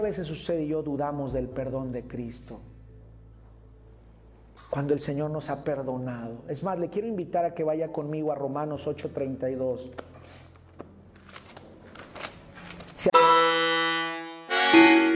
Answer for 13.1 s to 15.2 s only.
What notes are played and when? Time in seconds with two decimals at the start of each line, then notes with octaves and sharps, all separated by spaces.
13.14 E3 B4 B5 E6
14.50 A#3 C#4 F#4
14.73 E4 C7 D#7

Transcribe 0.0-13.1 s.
a veces usted y yo dudamos del perdón de Cristo? cuando el Señor nos ha perdonado. Es más, le quiero invitar a que vaya conmigo a Romanos 8:32. Si